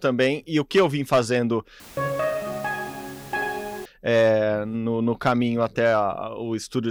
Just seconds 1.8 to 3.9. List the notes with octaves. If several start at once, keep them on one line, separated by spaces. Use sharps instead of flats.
C#3 C#5
D#5
G#3 F#4
G#5
C#3
G#3 F#4 G#5